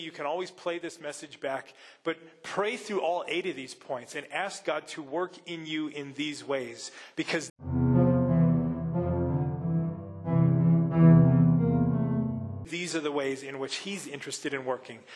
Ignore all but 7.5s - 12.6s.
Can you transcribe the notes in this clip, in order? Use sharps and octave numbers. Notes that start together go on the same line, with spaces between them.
E2 C3
F3
E2 C3 E3
E3
F2 C3 F3
D3
G2 E3
E2 C3 E3
E3
E2 C3 E3
E3
E2 C3 A#3
A3
G2